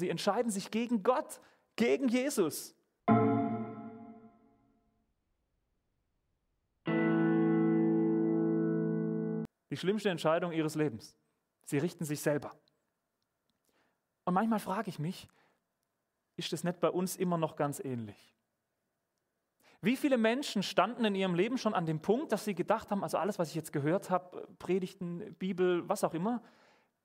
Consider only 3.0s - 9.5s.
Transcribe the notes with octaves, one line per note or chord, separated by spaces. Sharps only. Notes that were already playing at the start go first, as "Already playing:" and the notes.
A#2 C#3 A3 F4
E3 A3 B3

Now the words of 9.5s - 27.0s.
Die schlimmste Entscheidung ihres Lebens. Sie richten sich selber. Und manchmal frage ich mich, ist das nicht bei uns immer noch ganz ähnlich? Wie viele Menschen standen in ihrem Leben schon an dem Punkt, dass sie gedacht haben, also alles, was ich jetzt gehört habe, Predigten, Bibel, was auch immer,